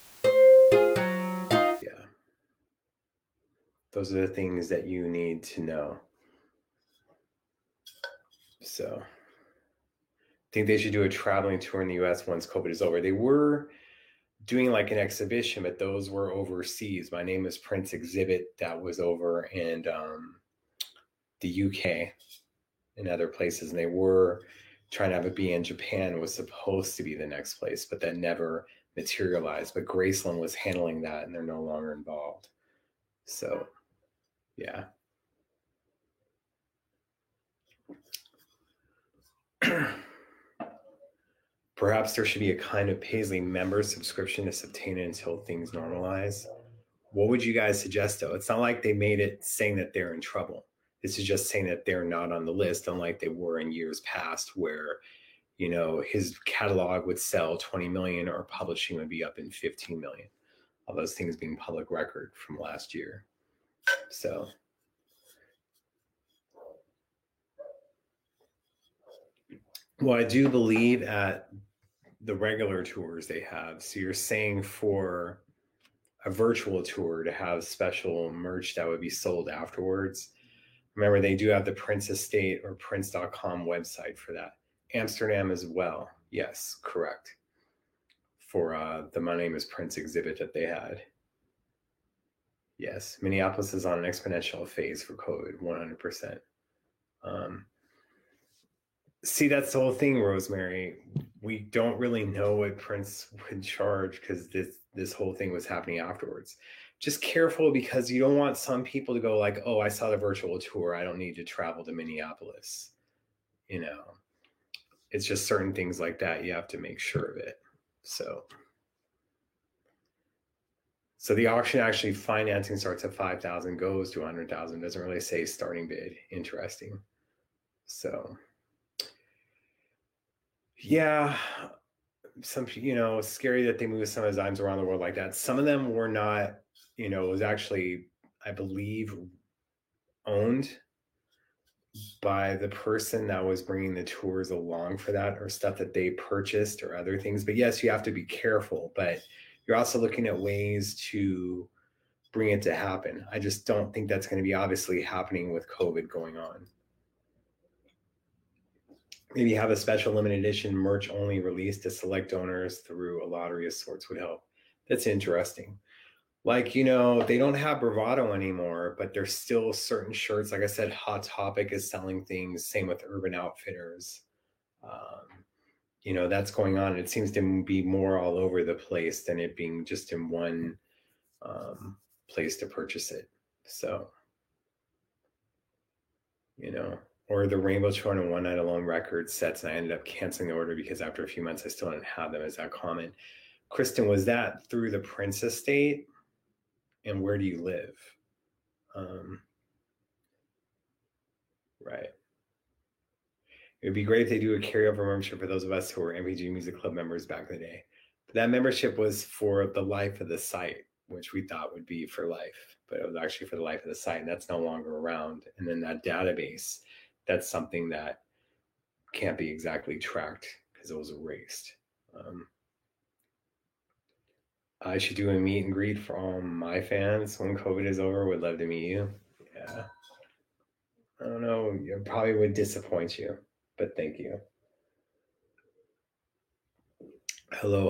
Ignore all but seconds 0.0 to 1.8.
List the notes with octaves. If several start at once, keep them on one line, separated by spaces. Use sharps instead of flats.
C5
F4 G#4
F#3
D#4 F4 F5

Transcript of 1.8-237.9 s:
yeah, those are the things that you need to know. So I think they should do a traveling tour in the US once COVID is over. They were doing like an exhibition, but those were overseas. My name is Prince Exhibit that was over in um, the UK and other places, and they were trying to have it be in Japan was supposed to be the next place, but that never materialized. But Graceland was handling that, and they're no longer involved. So, yeah. Perhaps there should be a kind of Paisley member subscription to Septana until things normalize. What would you guys suggest though? It's not like they made it saying that they're in trouble. This is just saying that they're not on the list, unlike they were in years past, where you know his catalog would sell 20 million or publishing would be up in 15 million. All those things being public record from last year. So well, I do believe at the regular tours they have. So you're saying for a virtual tour to have special merch that would be sold afterwards. Remember, they do have the Prince Estate or Prince.com website for that. Amsterdam as well. Yes, correct. For uh, the My Name is Prince exhibit that they had. Yes, Minneapolis is on an exponential phase for COVID, 100%. Um, See, that's the whole thing, Rosemary. We don't really know what Prince would charge because this this whole thing was happening afterwards. Just careful because you don't want some people to go like, "Oh, I saw the virtual tour. I don't need to travel to Minneapolis." You know, it's just certain things like that. You have to make sure of it. So, so the auction actually financing starts at five thousand, goes to hundred thousand. Doesn't really say starting bid. Interesting. So. Yeah, some you know, scary that they move some of his items around the world like that. Some of them were not, you know, it was actually, I believe, owned by the person that was bringing the tours along for that, or stuff that they purchased, or other things. But yes, you have to be careful. But you're also looking at ways to bring it to happen. I just don't think that's going to be obviously happening with COVID going on maybe have a special limited edition merch only release to select donors through a lottery of sorts would help. That's interesting. Like, you know, they don't have bravado anymore, but there's still certain shirts. Like I said, Hot Topic is selling things. Same with Urban Outfitters. Um, you know, that's going on. It seems to be more all over the place than it being just in one um, place to purchase it. So, you know, or the Rainbow Children and One Night Alone record sets, and I ended up canceling the order because after a few months I still didn't have them. Is that common? Kristen, was that through the Prince Estate? And where do you live? Um, right. It would be great if they do a carryover membership for those of us who were NPG Music Club members back in the day. But that membership was for the life of the site, which we thought would be for life, but it was actually for the life of the site, and that's no longer around. And then that database that's something that can't be exactly tracked because it was erased. Um, I should do a meet and greet for all my fans when COVID is over. Would love to meet you. Yeah. I don't know. It probably would disappoint you, but thank you. Hello,